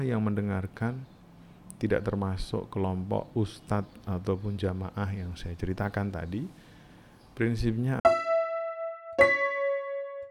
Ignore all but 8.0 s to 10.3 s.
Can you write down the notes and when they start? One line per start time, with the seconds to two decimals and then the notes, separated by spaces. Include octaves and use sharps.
8.05 E5
9.19 C#5 B6